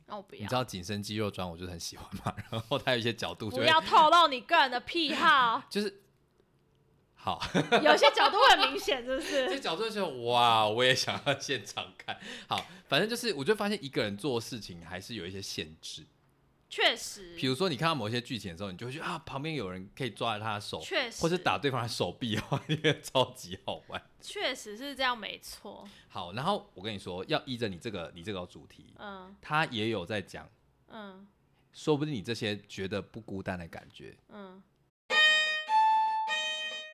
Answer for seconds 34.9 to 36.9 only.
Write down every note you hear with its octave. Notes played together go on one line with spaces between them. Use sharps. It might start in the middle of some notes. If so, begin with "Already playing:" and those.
D#5
A5
D#5